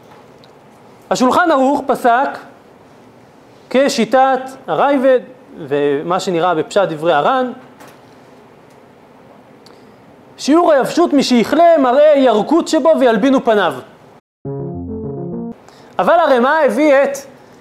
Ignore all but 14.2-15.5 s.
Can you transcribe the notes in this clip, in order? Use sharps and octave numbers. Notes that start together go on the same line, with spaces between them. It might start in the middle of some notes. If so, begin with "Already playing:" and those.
C#3
F3
F2
A3
C#3
F3
A#3